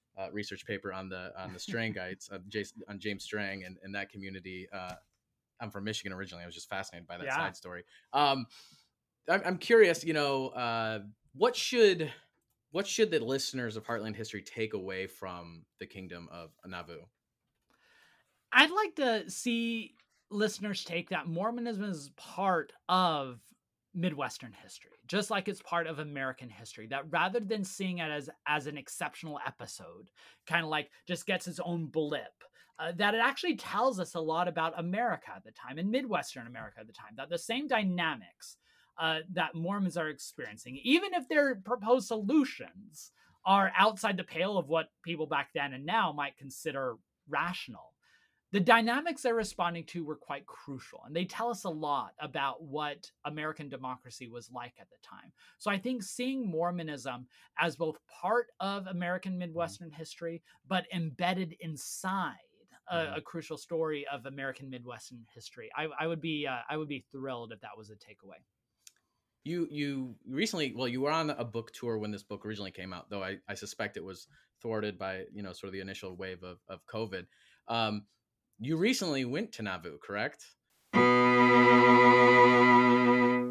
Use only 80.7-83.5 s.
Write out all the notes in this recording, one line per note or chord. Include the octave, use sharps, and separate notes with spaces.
B2 B3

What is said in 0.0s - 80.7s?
uh, research paper on the on the Strangites uh, Jason, on James Strang and, and that community. Uh, I'm from Michigan originally. I was just fascinated by that yeah. side story. Um, I'm, I'm curious. You know, uh, what should what should the listeners of Heartland History take away from the kingdom of Nauvoo? I'd like to see listeners take that Mormonism is part of Midwestern history, just like it's part of American history. That rather than seeing it as as an exceptional episode, kind of like just gets its own blip, uh, that it actually tells us a lot about America at the time and Midwestern America at the time. That the same dynamics uh, that Mormons are experiencing, even if their proposed solutions are outside the pale of what people back then and now might consider rational. The dynamics they're responding to were quite crucial, and they tell us a lot about what American democracy was like at the time. So I think seeing Mormonism as both part of American Midwestern mm-hmm. history, but embedded inside a, mm-hmm. a, crucial story of American Midwestern history, I, I would be uh, I would be thrilled if that was a takeaway you you recently well you were on a book tour when this book originally came out though i, I suspect it was thwarted by you know sort of the initial wave of, of covid um, you recently went to nauvoo correct